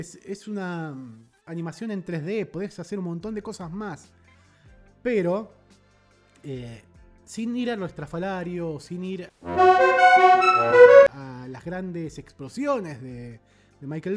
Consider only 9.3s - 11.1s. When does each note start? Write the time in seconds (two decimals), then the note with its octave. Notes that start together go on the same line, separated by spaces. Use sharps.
9.43 F2
9.57 F#4
9.79 C5
9.97 F#5
10.18 F#4
10.41 E6
10.55 A#2
10.72 B4
10.88 C#5